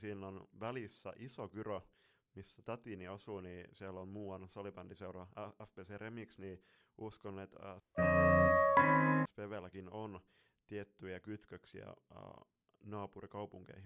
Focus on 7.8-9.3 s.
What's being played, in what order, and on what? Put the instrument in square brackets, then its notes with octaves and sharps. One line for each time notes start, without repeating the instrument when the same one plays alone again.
[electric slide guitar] F2 D3 [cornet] C#5 [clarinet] D#5
[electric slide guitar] D#3 C4 C#4 [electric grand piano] B5